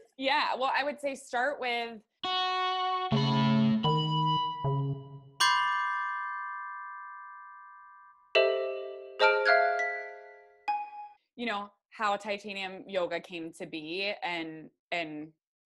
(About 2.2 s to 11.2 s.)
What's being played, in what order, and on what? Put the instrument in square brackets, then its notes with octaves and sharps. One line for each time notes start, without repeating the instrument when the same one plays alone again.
[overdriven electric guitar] F#4
[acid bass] C#3 [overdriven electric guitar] A3 B5
[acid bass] D#3 [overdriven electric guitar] B5
[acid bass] C#3
[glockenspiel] B5 C6 D6 G6 A6 C7
[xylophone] G4 A4 C5 D#5 E5
G#4 C5 D#5 A5 F6 D7
E5 F5 F6 F#6 G#6
B6
G#5